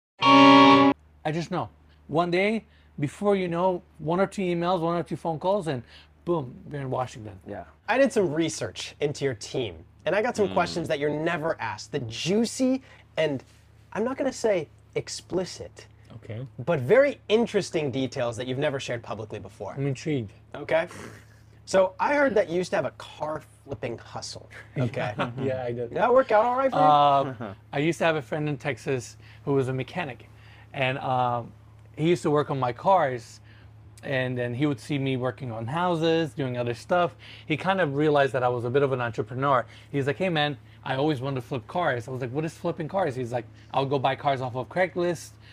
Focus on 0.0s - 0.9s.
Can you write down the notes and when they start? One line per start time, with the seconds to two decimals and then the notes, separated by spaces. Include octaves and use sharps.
0.23 G2 C3 G3 C#4 A#4 C#6